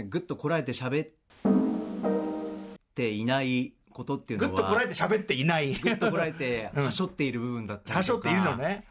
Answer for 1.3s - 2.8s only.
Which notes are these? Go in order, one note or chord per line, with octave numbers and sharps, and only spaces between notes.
G3 A3 B3 C4 D#4
G3 D#4 A#4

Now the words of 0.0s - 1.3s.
ぐっとこらえて喋っ